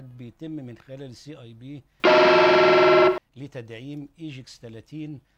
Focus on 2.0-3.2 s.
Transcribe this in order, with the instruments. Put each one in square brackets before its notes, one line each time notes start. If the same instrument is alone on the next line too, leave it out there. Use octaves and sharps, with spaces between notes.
[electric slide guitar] F4 F#4 D#5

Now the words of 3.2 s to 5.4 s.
لتدعيم إيجيكس 30